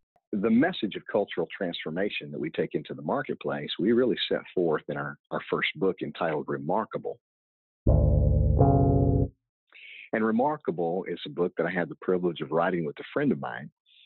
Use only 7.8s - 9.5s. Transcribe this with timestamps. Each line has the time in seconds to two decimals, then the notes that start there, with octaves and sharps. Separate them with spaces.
7.87 G#1 D2
8.57 F#1 B1 C#3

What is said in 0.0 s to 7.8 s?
The message of cultural transformation that we take into the marketplace, we really set forth in our, our first book entitled Remarkable.